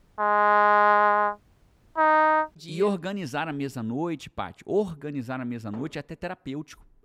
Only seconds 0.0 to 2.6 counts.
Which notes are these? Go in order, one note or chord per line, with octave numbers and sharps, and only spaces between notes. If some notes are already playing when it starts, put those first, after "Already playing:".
G#3
D#4